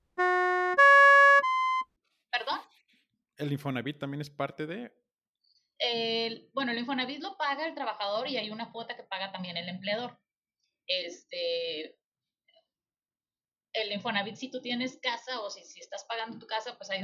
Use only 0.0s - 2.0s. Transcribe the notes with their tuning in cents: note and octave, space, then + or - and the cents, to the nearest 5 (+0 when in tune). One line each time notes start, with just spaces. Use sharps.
F#4 -35
C#5 +20
C6 -20